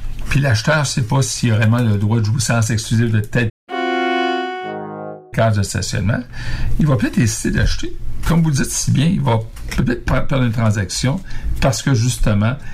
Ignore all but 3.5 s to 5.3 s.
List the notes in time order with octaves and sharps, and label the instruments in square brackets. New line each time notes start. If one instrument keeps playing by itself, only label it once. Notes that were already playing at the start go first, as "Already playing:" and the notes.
[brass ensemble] C4 F4 [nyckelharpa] F#4
[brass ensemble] G#2 D#3